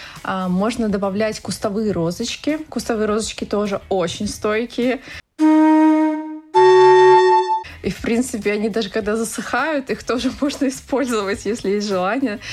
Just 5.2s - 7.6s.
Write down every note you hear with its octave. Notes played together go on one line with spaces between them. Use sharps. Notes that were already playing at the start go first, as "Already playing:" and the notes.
D#4
F#4 A5